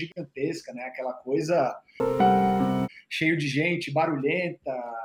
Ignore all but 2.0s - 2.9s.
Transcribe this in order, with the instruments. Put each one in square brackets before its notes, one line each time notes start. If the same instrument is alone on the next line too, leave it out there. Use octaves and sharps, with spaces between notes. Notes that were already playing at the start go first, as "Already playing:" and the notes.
Already playing: [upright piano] C3 C4 [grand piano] A4 A#4
[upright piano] G3 [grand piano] F#5
[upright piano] C3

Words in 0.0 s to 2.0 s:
gigantesca, né? Aquela coisa